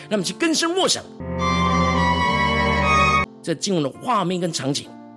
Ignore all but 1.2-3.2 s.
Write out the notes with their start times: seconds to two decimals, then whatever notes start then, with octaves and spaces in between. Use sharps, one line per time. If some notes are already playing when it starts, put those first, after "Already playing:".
Already playing: E2 C3 F3
1.39 C6 D6
1.68 C6 D6
1.97 B5 C#6
2.26 D#2 D3 G3 A#3
2.84 C#6 D#6